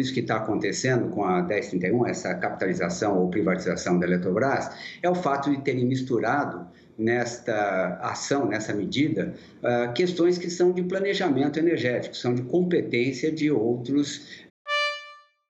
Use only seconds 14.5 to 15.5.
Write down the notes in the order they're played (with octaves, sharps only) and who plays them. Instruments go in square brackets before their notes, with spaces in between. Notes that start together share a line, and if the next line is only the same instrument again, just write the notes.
[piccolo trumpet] D5